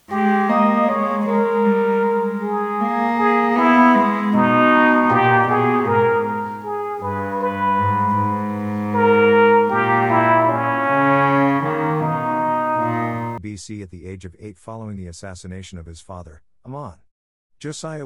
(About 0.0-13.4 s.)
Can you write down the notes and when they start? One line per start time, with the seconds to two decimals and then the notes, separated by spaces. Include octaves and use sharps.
0.11 G#3 G4
0.49 A#3 D#5
0.88 G#3 C#5
1.26 G#3 A#4
1.65 G3
2.03 G#3
2.42 G#4
2.80 A#3
3.18 G#4
3.56 B3 E4
3.95 G#3
4.33 B2 D#4
5.10 A#2 G4
5.48 B2 G#4
5.87 G#2 A#4
6.64 G#4
7.02 G2 B4
7.41 B4
7.78 G#2
8.17 G#2
8.94 A#4
9.71 A#2 G4
10.10 E4
10.48 C#4
10.86 C#3
11.63 D#3 A#3
12.01 B2 D#4
12.78 A#2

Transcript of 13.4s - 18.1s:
BC at the age of 8 following the assassination of his father, Amon. Josiah